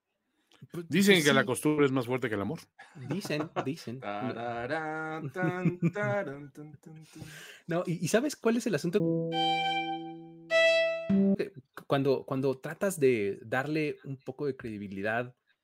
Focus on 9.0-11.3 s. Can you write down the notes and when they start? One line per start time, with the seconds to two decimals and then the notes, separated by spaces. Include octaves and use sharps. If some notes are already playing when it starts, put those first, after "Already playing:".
Already playing: E3
9.34 G5
10.51 E5
11.10 G3